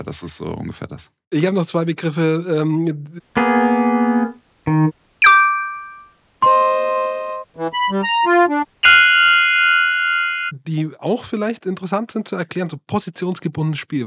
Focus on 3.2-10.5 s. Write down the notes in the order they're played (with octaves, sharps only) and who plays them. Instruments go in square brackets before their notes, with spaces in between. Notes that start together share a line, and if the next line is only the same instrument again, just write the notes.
[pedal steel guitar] A#3 B3 G#4
D#3
[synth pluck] D6 G6 D7
[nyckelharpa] C5 D#5 [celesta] C6
[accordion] E3
B5
G3
A#5
F4
D4
[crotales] F6 F#6 C7 D#7 F7 F#7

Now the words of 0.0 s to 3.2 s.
Das ist so ungefähr das. Ich habe noch zwei Begriffe, ähm,